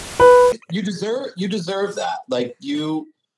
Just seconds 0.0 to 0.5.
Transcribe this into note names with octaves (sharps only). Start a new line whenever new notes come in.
B4